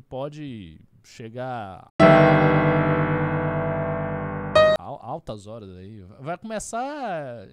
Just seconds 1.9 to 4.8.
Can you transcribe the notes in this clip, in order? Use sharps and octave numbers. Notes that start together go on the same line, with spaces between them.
G1 G2 D#3 E5
D#5